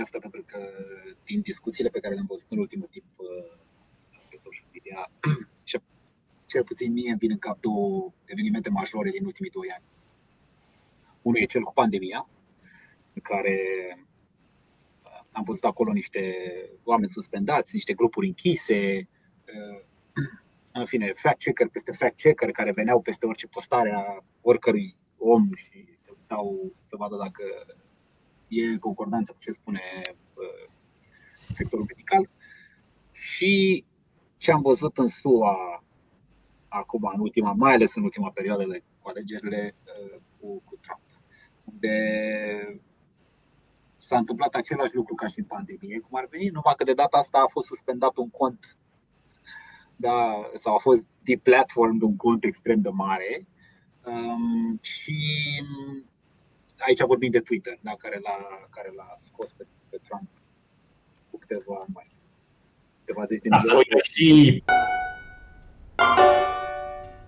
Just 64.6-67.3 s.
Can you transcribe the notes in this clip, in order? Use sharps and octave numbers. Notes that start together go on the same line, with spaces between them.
F#5
F5 C6 D6
F#4 D5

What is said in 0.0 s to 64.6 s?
asta pentru că din discuțiile pe care le-am văzut în ultimul timp uh, pe social media și cel puțin mie vin în cap două evenimente majore din ultimii doi ani. Unul e cel cu pandemia, în care am văzut acolo niște oameni suspendați, niște grupuri închise, în fine, fact-checker peste fact-checker care veneau peste orice postare a oricărui om și se uitau să vadă dacă e concordanță cu ce spune sectorul medical. Și ce am văzut în SUA acum, în ultima, mai ales în ultima perioadă de cu alegerile cu, cu Trump, unde s-a întâmplat același lucru ca și în pandemie, cum ar veni, numai că de data asta a fost suspendat un cont. Da, sau a fost deplatformed un cont extrem de mare. Um, și aici vorbim de Twitter, da, care, l-a, care l-a scos pe, pe Trump cu câteva, mai știu, câteva zeci de Asta uite, și